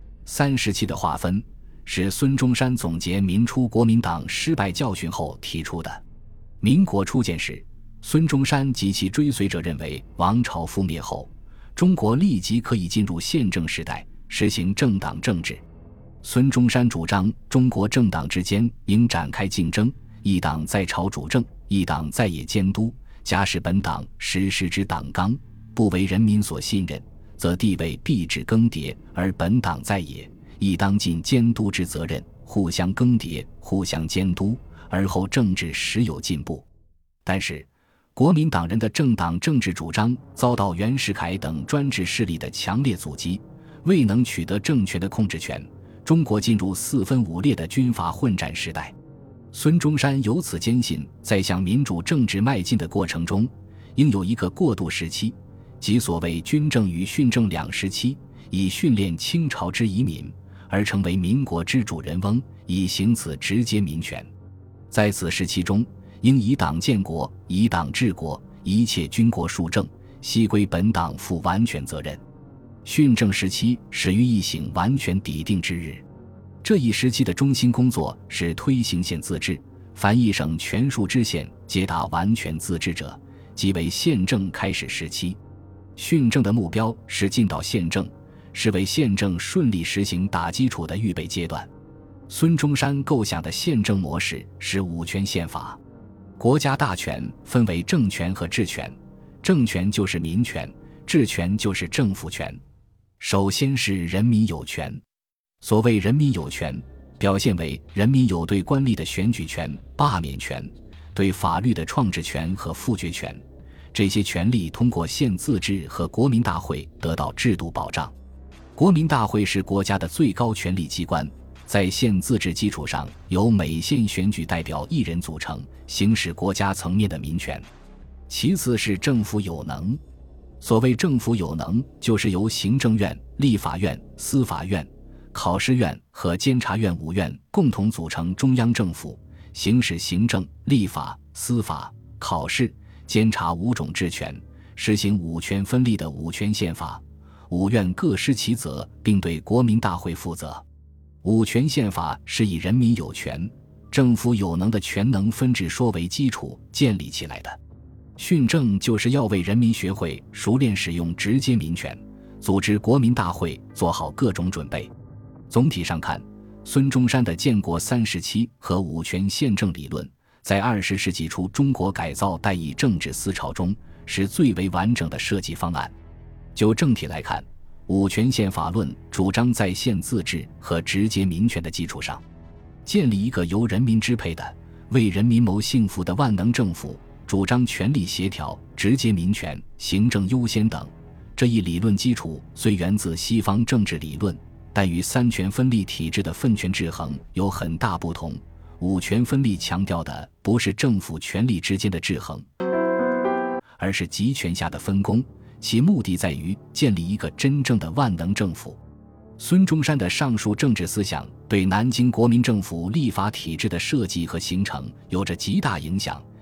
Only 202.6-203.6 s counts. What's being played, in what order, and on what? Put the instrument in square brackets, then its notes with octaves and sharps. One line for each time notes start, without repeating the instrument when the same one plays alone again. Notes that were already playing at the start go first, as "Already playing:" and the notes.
Already playing: [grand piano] F#3 C4 [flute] C5
[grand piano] E4
B3
G4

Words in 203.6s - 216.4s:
而是集权下的分工，其目的在于建立一个真正的万能政府。孙中山的上述政治思想对南京国民政府立法体制的设计和形成有着极大影响。